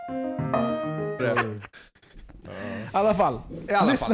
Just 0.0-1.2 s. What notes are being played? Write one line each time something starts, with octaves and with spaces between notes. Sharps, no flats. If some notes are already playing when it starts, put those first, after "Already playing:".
Already playing: F5
C4
D#4
C3
A#3 D#5
D#4
D#3
G#3